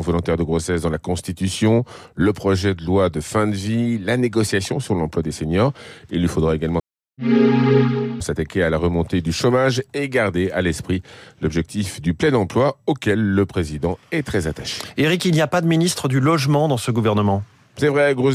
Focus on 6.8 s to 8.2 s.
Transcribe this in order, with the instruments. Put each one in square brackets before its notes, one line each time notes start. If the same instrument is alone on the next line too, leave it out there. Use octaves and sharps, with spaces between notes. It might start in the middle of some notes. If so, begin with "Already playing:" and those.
[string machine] C3 A#3 G#4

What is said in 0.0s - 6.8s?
volontaire de grossesse dans la Constitution, le projet de loi de fin de vie, la négociation sur l'emploi des seniors. Il lui faudra également